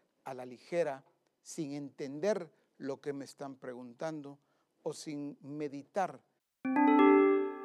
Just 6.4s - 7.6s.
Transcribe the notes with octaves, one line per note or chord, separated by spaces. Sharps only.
C4
D4
A4
G4